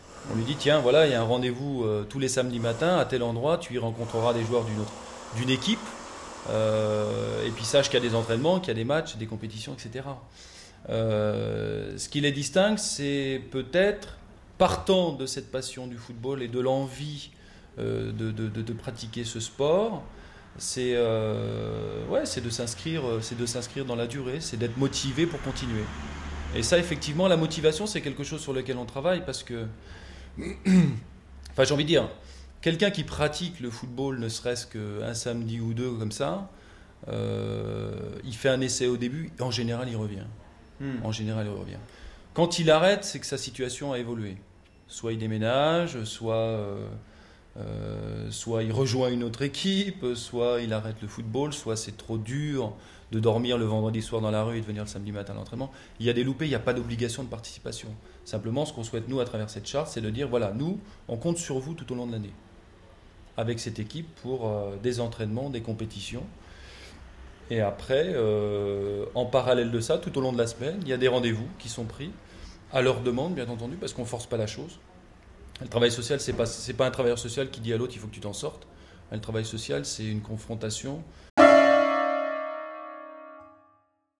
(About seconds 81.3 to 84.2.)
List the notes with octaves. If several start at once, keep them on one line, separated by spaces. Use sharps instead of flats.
C#4 D#4 D5 E5 F5